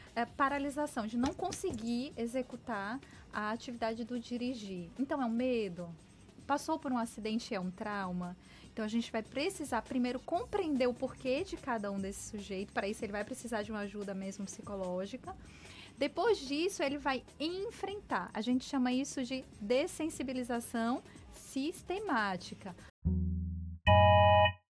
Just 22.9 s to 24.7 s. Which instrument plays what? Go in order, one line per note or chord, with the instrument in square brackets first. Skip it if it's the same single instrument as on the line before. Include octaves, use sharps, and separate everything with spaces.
[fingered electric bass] E2 F#3
[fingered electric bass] F#2 A2 [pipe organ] D#5 G#5 B5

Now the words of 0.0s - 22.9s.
é, paralisação, de não conseguir executar a atividade do dirigir. Então é um medo? Passou por um acidente é um trauma? Então a gente vai precisar primeiro compreender o porquê de cada um desses sujeitos. Para isso ele vai precisar de uma ajuda mesmo psicológica. Depois disso, ele vai enfrentar. A gente chama isso de dessensibilização sistemática.